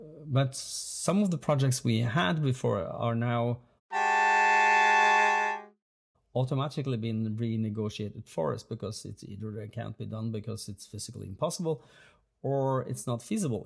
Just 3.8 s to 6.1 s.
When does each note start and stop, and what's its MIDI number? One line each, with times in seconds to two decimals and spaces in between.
3.93 5.67 56
3.93 5.67 66
3.93 5.67 67
3.93 5.57 81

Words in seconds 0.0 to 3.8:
but some of the projects we had before are now